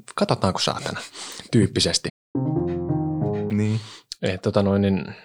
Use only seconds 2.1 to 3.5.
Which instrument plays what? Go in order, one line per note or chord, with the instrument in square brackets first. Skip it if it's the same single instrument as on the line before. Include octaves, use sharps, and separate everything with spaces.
[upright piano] C3
D#3
F2 F3
D#3
G#2 G#3